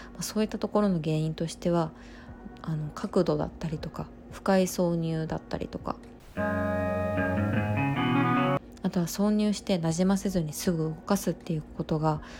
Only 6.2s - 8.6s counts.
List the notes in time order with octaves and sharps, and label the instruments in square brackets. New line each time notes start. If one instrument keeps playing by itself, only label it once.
[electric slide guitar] F#2 [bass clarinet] G#3
[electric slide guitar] F#2
G#2
B2
G#2
C#3
[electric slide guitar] B2 E3 [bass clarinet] B3
[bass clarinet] C#4
B3
[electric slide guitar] C#3 F#3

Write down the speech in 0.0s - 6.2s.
ま、そういったところの原因としてはあの角度だったりとか深い挿入だったりとか